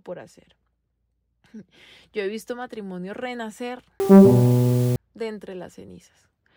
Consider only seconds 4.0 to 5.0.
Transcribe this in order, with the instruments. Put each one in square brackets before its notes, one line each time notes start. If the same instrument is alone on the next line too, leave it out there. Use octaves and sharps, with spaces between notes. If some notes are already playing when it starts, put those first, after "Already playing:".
Already playing: [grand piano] G4
[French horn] G3
[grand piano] B2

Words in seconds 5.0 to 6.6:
de entre las cenizas.